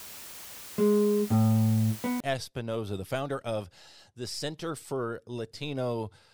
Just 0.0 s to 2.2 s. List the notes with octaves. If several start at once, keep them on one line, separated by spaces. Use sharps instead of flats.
G#3
A2
B3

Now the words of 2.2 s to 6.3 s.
Espinoza, the founder of the Center for Latino